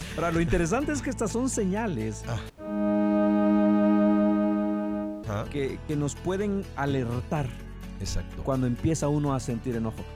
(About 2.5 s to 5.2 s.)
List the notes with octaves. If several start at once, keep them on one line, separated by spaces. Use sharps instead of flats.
G#3 D#4